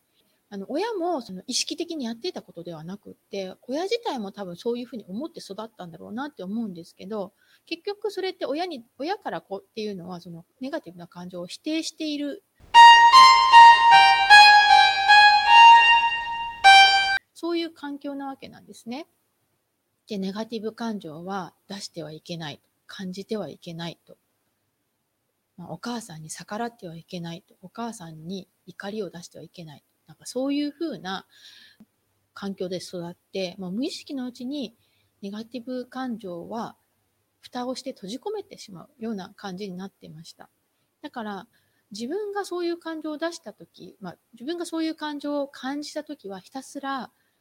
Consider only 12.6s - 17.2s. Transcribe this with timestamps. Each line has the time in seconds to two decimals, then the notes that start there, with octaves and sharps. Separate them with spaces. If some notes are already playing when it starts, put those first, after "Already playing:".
12.75 A#5
13.13 C6
13.52 A#5
13.92 G5
14.30 G#5
14.69 G5
15.08 G#5
15.47 A#5
16.65 G5